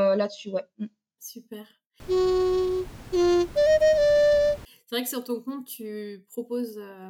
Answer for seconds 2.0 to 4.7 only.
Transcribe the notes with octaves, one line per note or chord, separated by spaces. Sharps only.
F#4
F#4
F4
D5
D#5
D#5
D#5
D5